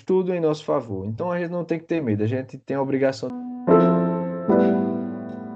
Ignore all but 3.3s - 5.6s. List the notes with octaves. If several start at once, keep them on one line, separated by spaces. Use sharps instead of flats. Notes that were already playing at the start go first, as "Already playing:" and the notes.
Already playing: B3
F3 C4 E4 A4
A2 G3 B3 E4 B4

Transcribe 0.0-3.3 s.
tudo em nosso favor. Então a gente não tem que ter medo, a gente tem a obrigação